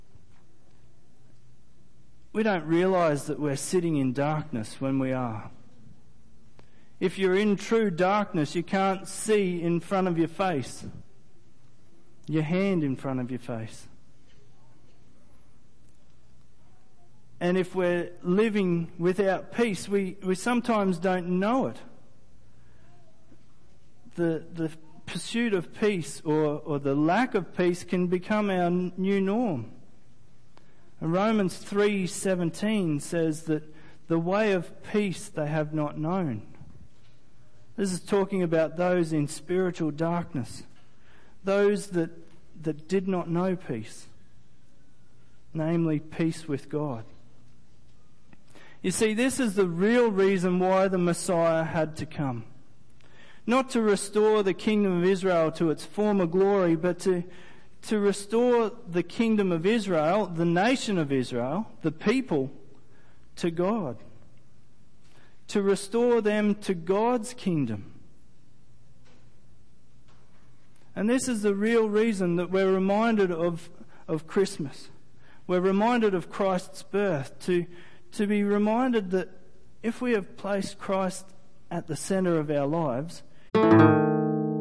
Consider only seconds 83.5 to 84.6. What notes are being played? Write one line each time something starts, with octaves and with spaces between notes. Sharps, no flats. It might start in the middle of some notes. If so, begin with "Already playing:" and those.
A3
E3
A2
D#3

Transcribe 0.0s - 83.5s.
We don't realize that we're sitting in darkness when we are. If you're in true darkness, you can't see in front of your face, your hand in front of your face. And if we're living without peace, we, we sometimes don't know it. The, the pursuit of peace or, or the lack of peace can become our new norm. Romans 3:17 says that the way of peace they have not known. This is talking about those in spiritual darkness, those that, that did not know peace, namely peace with God. You see, this is the real reason why the Messiah had to come. Not to restore the kingdom of Israel to its former glory, but to, to restore the kingdom of Israel, the nation of Israel, the people, to God. To restore them to God's kingdom. And this is the real reason that we're reminded of, of Christmas. We're reminded of Christ's birth to, to be reminded that if we have placed Christ at the center of our lives,